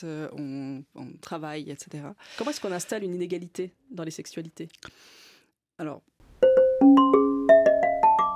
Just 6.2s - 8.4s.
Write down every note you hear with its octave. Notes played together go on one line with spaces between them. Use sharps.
C5
C5
C#4
C6
G#4
E5
D#5
F5
A5
D6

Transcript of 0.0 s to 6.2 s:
on, on, travaille, etc. Comment est-ce qu'on installe une inégalité dans les sexualités? Alors,